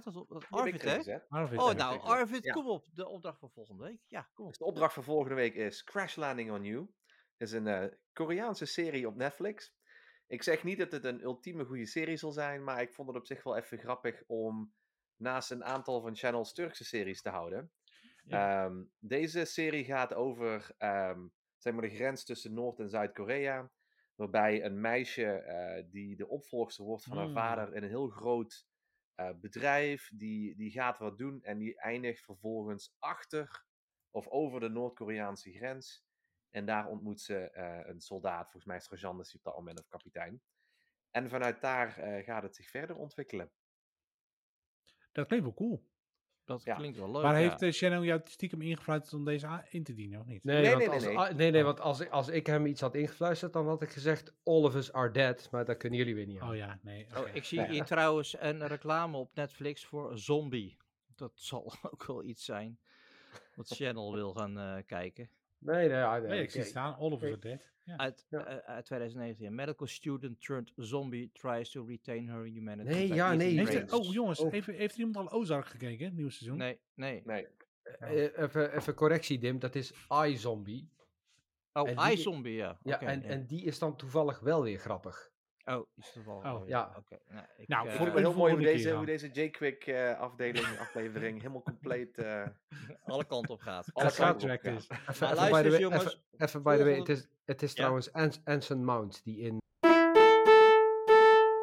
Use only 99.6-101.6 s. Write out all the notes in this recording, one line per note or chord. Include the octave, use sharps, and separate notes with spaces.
E4
A4
A4
A4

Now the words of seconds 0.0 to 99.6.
Dat, Arvid, hè? Arvid, Oh, nou. Arvid, Ja. kom op. De opdracht voor volgende week. Ja, kom op. Dus de opdracht voor volgende week is Crash Landing on You. Is een eh, Koreaanse serie op Netflix. Ik zeg niet dat het een ultieme goede serie zal zijn, maar ik vond het op zich wel even grappig om naast een aantal van Channel's Turkse series te houden. Ehm, deze serie gaat over ehm, zeg maar de grens tussen Noord- en Zuid-Korea. Waarbij een meisje eh, die de opvolgster wordt van haar Hmm. vader in een heel groot eh, bedrijf, die, die gaat wat doen en die eindigt vervolgens achter of over de Noord-Koreaanse grens. En daar ontmoet ze eh, een soldaat, volgens mij sergeant is hij of kapitein. En vanuit daar eh, gaat het zich verder ontwikkelen. Dat klinkt wel cool. Dat Ja. klinkt wel leuk. maar ja. heeft uh, Channel jou stiekem ingefluisterd om deze in te dienen, of niet? Nee, Nee, want, nee, nee, als, nee. nee, nee, want als, ik- als ik hem iets had ingefluisterd, dan had ik gezegd, all of us are dead. Maar dat kunnen jullie weer niet aan. Oh ja, nee. Oh, ik zie hier trouwens een reclame op Netflix voor Zombie. Dat zal ook wel iets zijn wat Channel wil gaan eh, kijken. Nee, nee, ja, nee, Nee, ik zie staan, ik- are dead. Ja. Uit, Ja. eh, uit 2019. A medical student turned zombie tries to retain her humanity. Nee, ja, nee, Heeft er- oh jongens, Oh. Even, heeft iemand al Ozark gekeken, het nieuwe seizoen? Nee, nee. Nee, eh, even, even correctie, Dim. Dat is iZombie. Oh, En die- iZombie, ja. Ja, Oké, en, ja. en die is dan toevallig wel weer grappig. Oh, is er wel. Oh, ja. Oké. Nou, ik, Nou, eh, Ik vond het heel mooi hoe deze, keer hoe deze J-Quick eh, afdeling, aflevering helemaal compleet eh, alle kanten op gaat. alle kanten op is. Even, Maar by luister the way, jongens. even, even by the way, het is, het is trouwens Ans- Anson Mount, die in